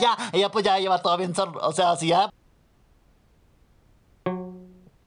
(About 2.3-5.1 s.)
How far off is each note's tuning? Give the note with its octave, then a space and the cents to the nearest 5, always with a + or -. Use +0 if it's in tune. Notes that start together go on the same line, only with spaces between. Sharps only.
F#3 -25 F#4 +40 C#5 -35